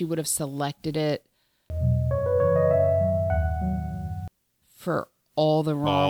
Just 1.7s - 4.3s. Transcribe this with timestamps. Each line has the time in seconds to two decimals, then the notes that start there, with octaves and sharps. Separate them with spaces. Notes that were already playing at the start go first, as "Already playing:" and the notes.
Already playing: E2 D#5
1.81 B2 F#3
2.11 F#2 C#5
2.26 B4
2.40 C#3 E3 C#5
2.56 D#5
2.71 F#2 E5
3.01 D#3 F#3
3.30 D#2 F#5
3.61 D#3 F#3
3.90 F#2